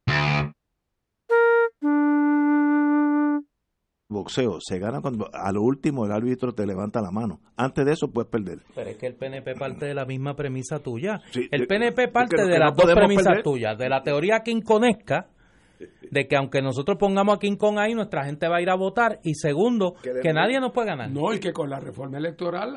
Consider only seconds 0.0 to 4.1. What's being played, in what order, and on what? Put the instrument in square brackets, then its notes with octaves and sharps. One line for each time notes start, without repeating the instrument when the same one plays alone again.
[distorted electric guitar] D2
[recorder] A#4
D4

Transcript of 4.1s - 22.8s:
boxeo, se gana cuando a lo último el árbitro te levanta la mano. Antes de eso puedes perder. Pero es que el PNP parte de la misma premisa tuya. el PNP parte de las dos premisas tuyas, de la teoría quinconesca de que aunque nosotros pongamos a King Kong ahí, nuestra gente va a ir a votar. Y segundo, que, nadie nos puede ganar. No, y que con la reforma electoral